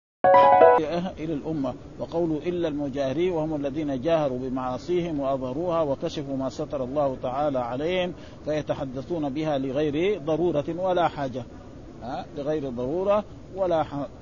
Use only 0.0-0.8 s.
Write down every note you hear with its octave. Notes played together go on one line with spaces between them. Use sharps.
C#5 F#5
B5
G#5
F#5
B4 E5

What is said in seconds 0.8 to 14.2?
إلى الأمة. وقوله إلا المجاهرين وهم الذين جاهروا بمعاصيهم وأظهروها وكشفوا ما ستر الله تعالى عليهم فيتحدثون بها لغير ضرورة ولا حاجة. ها؟ لغير ضرورة ولا.